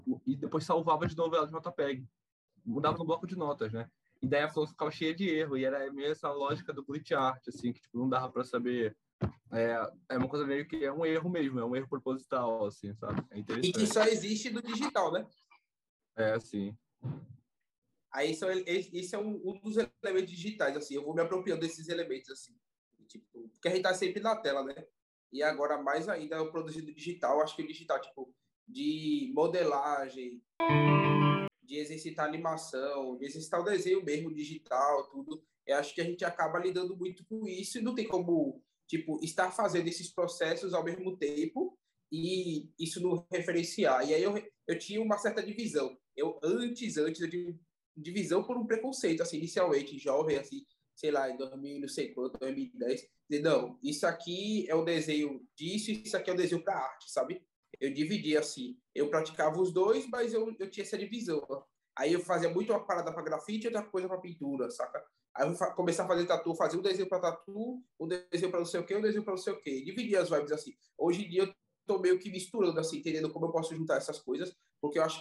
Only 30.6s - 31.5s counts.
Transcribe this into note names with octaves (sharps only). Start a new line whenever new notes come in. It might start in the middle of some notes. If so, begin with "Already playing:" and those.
Already playing: E4
D3
G3
D3
G3